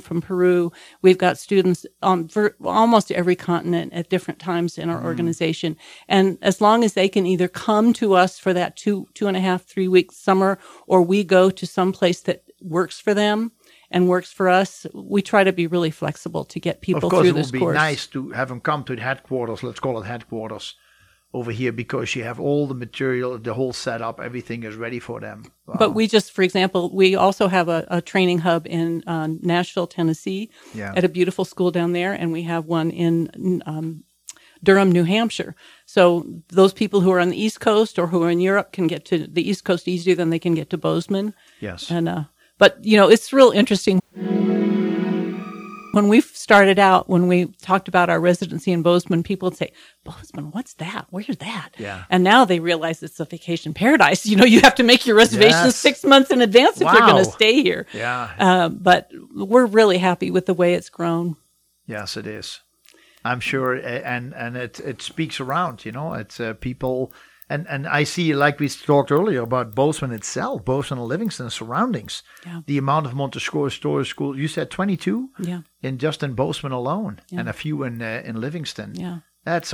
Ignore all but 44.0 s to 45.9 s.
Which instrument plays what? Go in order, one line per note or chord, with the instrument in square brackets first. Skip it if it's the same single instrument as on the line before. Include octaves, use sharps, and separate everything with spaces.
[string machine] F3 F#3 G#3 A#3 E4 F#4
D6 D#6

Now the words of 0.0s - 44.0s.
from Peru. We've got students on ver- almost every continent at different times in our organization. And as long as they can either come to us for that two two and a half three week summer, or we go to some place that works for them and works for us, we try to be really flexible to get people through this course. of course, it would be course. nice to have them come to the headquarters. Let's call it headquarters over here because you have all the material, the whole setup, everything is ready for them. Wow. But we just, for example, we also have a, a training hub in uh, Nashville, Tennessee, Yeah. at a beautiful school down there, and we have one in um, Durham, New Hampshire. So those people who are on the East Coast or who are in Europe can get to the East Coast easier than they can get to Bozeman. yes, And uh, but you know, it's real interesting